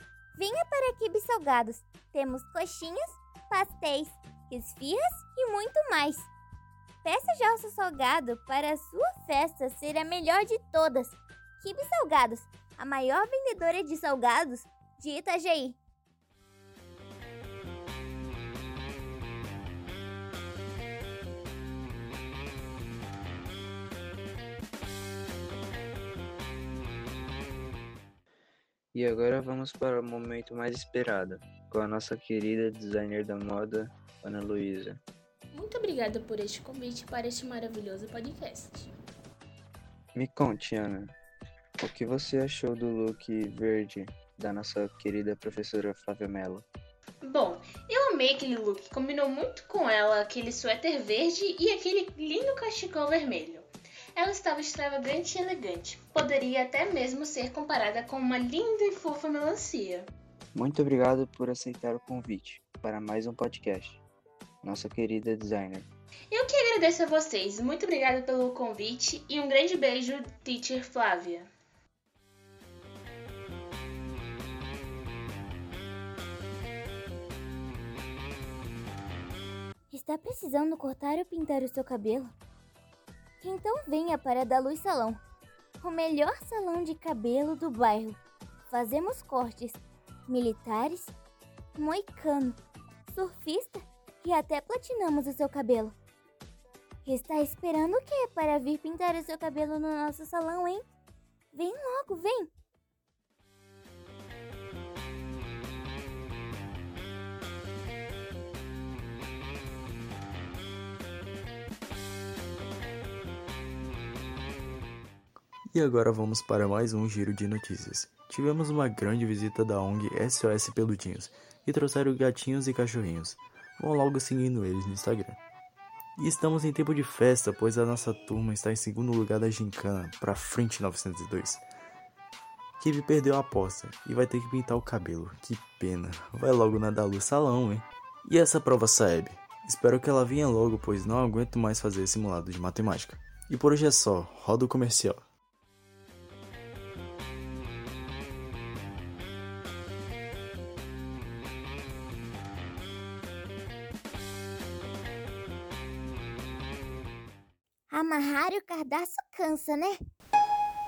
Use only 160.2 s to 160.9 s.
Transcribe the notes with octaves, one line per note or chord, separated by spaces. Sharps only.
G#5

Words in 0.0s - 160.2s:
Venha para Kibe Salgados. Temos coxinhas, pastéis, esfirras e muito mais. Peça já o seu salgado para a sua festa ser a melhor de todas. Kibe Salgados, a maior vendedora de salgados de Itajaí. E agora vamos para o momento mais esperado, com a nossa querida designer da moda, Ana Luísa. Muito obrigada por este convite para este maravilhoso podcast. Me conte, Ana, o que você achou do look verde da nossa querida professora Flávia Mello? Bom, eu amei aquele look, combinou muito com ela aquele suéter verde e aquele lindo cachecol vermelho. Ela estava extravagante e elegante. Poderia até mesmo ser comparada com uma linda e fofa melancia. Muito obrigado por aceitar o convite para mais um podcast, nossa querida designer. Eu que agradeço a vocês. Muito obrigada pelo convite e um grande beijo, Teacher Flávia. Está precisando cortar ou pintar o seu cabelo? Então venha para da Luz Salão, o melhor salão de cabelo do bairro. Fazemos cortes militares, moicano, surfista e até platinamos o seu cabelo. Está esperando o que para vir pintar o seu cabelo no nosso salão, hein? Vem logo, vem! E agora vamos para mais um giro de notícias. Tivemos uma grande visita da ONG SOS Peludinhos e trouxeram gatinhos e cachorrinhos. Vão logo seguindo eles no Instagram. E estamos em tempo de festa, pois a nossa turma está em segundo lugar da gincana, para frente 902. Kibi perdeu a aposta e vai ter que pintar o cabelo. Que pena. Vai logo na da luz salão, hein? E essa prova Saeb? Espero que ela venha logo, pois não aguento mais fazer simulado de matemática. E por hoje é só. Roda o comercial. Amarrar o cardaço cansa, né?